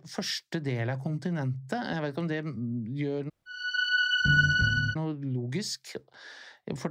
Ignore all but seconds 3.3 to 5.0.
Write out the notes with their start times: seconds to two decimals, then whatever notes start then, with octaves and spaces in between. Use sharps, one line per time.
3.44 F#6
4.25 F2 D3
4.59 A2 B3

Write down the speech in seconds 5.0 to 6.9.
noe logisk for